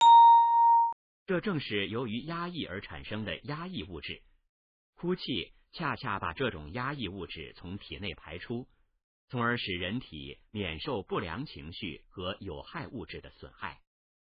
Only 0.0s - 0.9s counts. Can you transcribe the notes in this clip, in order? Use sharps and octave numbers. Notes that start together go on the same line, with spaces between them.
A#5